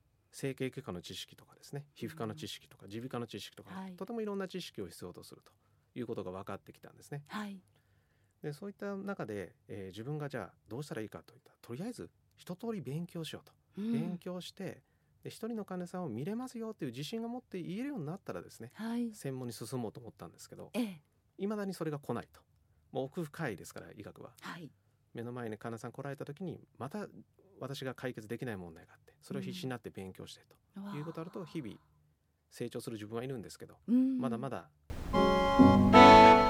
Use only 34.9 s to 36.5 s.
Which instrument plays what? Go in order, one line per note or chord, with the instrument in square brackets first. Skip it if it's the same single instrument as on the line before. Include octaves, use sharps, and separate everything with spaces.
[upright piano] F#3 G#3 [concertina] C#4 C6
[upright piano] G1 B2
[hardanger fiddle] B3 C#4 [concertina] E4 A4 E5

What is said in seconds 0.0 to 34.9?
整形外科の知識とかですね皮膚科の知識とか耳鼻科の知識とか、はい、とてもいろんな知識を必要とするということが分かってきたんですね。はい、でそういった中で、えー、自分がじゃあどうしたらいいかといったとりあえず一通り勉強しようと、うん、勉強してで一人の患者さんを見れますよという自信が持って言えるようになったらですね、はい、専門に進もうと思ったんですけどいま、だにそれが来ないと。もう奥深いですから医学は。はい。目の前に患者さん来られた時にまた私が解決できない問題があってそれを必死になって勉強してと。いうことあると日々成長する自分はいるんですけど、まだまだ